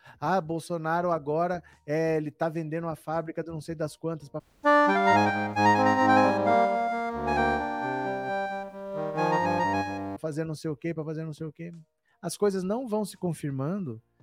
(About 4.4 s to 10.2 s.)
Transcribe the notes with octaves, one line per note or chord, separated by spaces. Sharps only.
D4 D5
G3 G5
F5
G#2 A#5
G#5
G5
G#2
G#2 G#5
A#5
G#5
C4
A#5
G#2
G5
G#5
G3
A#3 F5
A#3
A#3
D2
G#5
A#3 G5
D4
C3
G3
G3
G3
G3
D#3
F3 G#5
A#5
G2 G#5
G2 A#5
G#5
G2